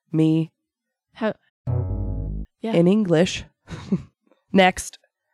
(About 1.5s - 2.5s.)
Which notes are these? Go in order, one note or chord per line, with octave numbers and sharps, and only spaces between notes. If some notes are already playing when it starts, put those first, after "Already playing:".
F#2 B2
G#1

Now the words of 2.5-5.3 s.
Yeah. in English. Next